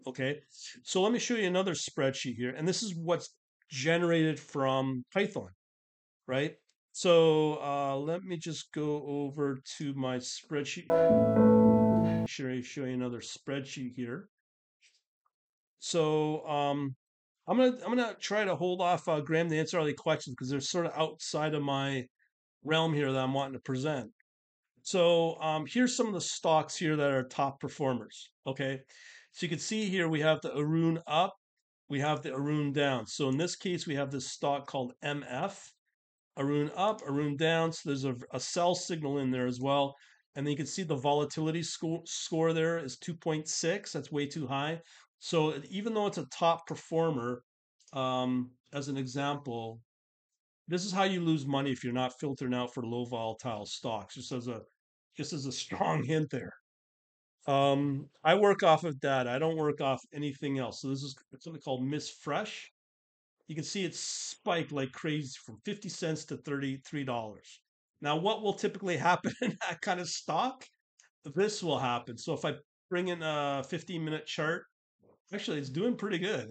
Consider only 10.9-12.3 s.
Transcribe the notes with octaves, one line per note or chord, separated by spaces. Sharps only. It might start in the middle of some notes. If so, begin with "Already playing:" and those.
Already playing: E3 C#4 B4 E5
A2
A3 B4
A2
E3